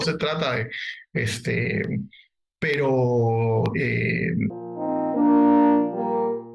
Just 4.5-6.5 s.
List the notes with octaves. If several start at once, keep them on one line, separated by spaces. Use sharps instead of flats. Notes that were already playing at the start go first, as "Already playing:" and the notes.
Already playing: A#2 F3
C4 D#4
A#2 F3 A#3 D4
G3 A#3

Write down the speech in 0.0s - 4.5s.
se trata de este, pero eh,